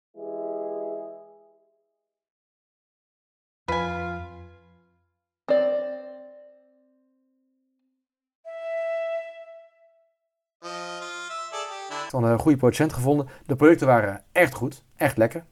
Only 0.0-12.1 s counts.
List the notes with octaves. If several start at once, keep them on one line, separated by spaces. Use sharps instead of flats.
E3 G#3 E4 G4 G#4
F2 F4 B4 G#5
C4 D5
E5
F3 D#5
F4
E5
G#4 A4 D5
G4
D3 D4 E4